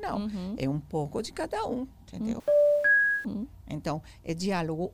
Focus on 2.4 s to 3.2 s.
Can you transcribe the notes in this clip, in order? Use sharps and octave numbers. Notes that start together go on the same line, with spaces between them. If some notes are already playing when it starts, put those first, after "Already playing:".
D5
G#6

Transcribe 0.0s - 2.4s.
Não. Uhum. É um pouco de cada um, entendeu?